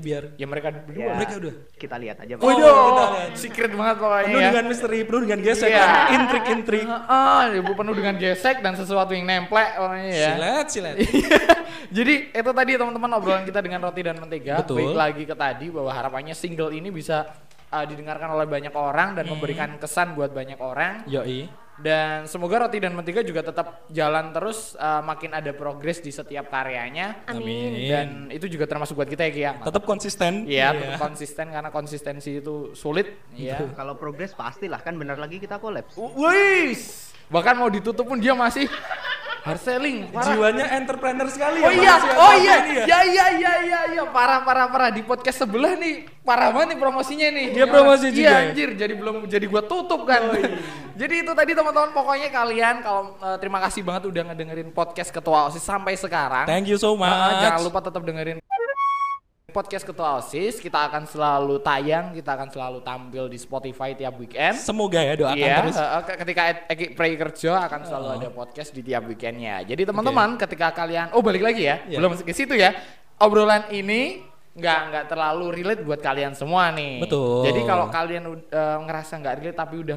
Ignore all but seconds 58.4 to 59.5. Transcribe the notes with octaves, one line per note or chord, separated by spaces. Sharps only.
G5
A#4
C#5
C#6